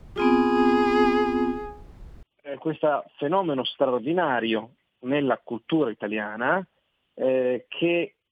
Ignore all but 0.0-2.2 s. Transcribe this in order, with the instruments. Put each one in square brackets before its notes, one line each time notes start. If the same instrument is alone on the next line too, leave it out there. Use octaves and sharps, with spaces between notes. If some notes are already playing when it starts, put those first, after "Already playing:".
[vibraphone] B3 C4 F4 [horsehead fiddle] G#4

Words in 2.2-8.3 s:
eh, questo fenomeno straordinario nella cultura italiana eh, che,